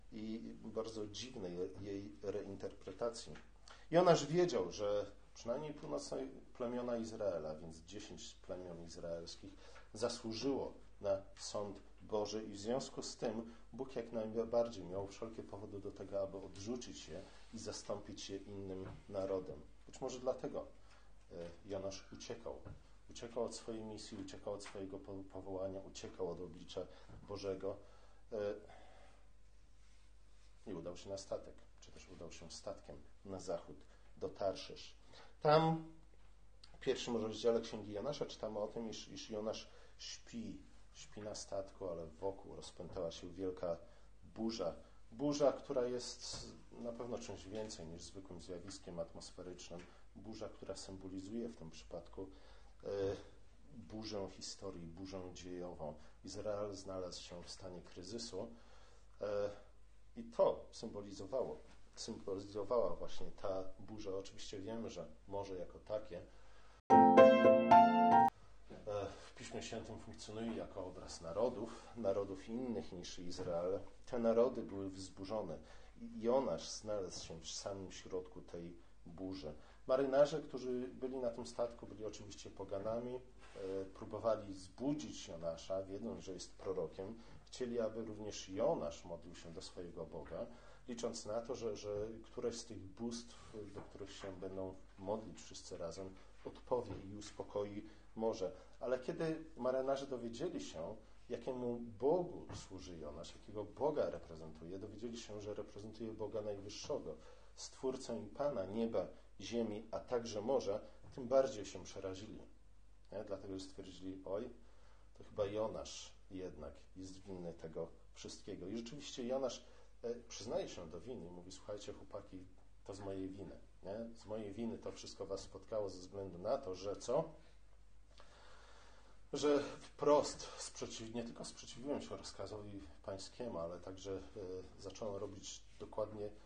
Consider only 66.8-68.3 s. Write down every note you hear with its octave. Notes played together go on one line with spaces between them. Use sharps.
A#1 A#2 A3 C4 G5 A#5
C5 E5
C5 E5
F5 A5
G5 A#5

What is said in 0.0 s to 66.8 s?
i bardzo dziwnej jej reinterpretacji. Jonasz wiedział, że przynajmniej północne plemiona Izraela, więc dziesięć plemion izraelskich, zasłużyło na sąd Boży i w związku z tym Bóg jak najbardziej miał wszelkie powody do tego, aby odrzucić je i zastąpić je innym narodem. Być może dlatego e, Jonasz uciekał. Uciekał od swojej misji, uciekał od swojego powołania, uciekał od oblicza Bożego i udał się na statek, czy też udał się statkiem na zachód do Tarszysz. Tam w pierwszym rozdziale Księgi Jonasza czytamy o tym, iż, iż Jonasz śpi śpi na statku, ale wokół rozpętała się wielka burza. Burza, która jest na pewno czymś więcej niż zwykłym zjawiskiem atmosferycznym. Burza, która symbolizuje w tym przypadku e, burzę historii, burzę dziejową. Izrael znalazł się w stanie kryzysu e, i to symbolizowało, symbolizowała właśnie ta burza. Oczywiście wiemy, że morze jako takie